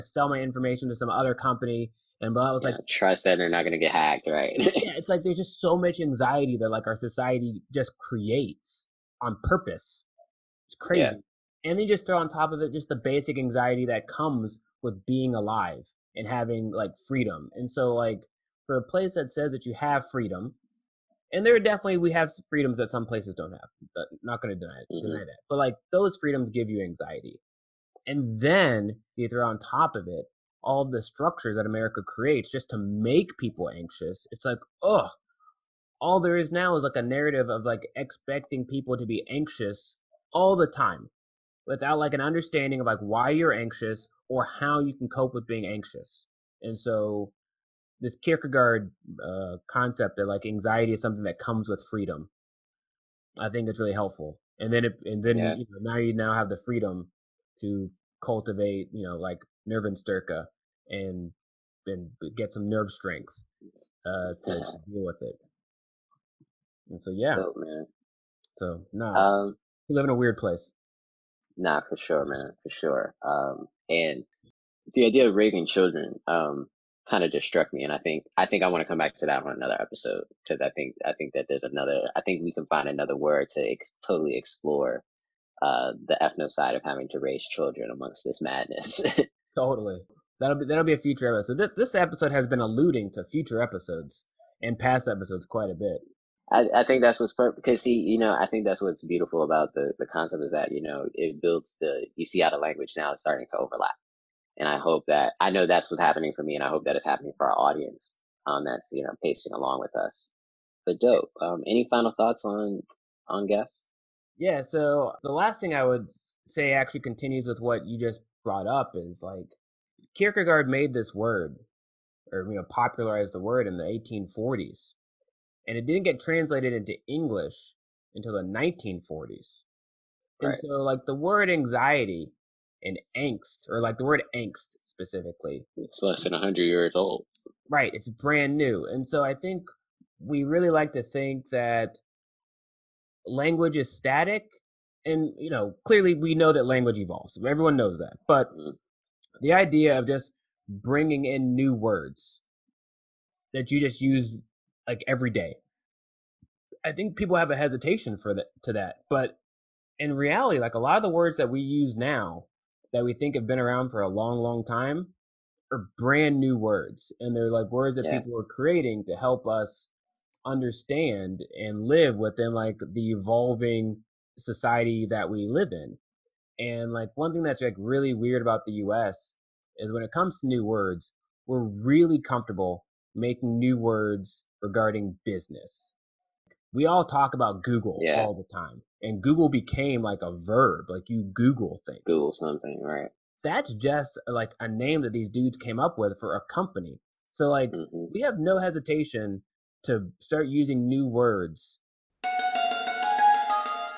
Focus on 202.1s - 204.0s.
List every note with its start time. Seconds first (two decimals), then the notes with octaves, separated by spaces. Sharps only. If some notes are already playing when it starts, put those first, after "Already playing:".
202.24 F#5
202.39 F#5
202.55 F5
202.71 F5
202.87 F#5
203.02 G#5
203.18 G#5
203.34 F5
203.50 D#5
203.66 F5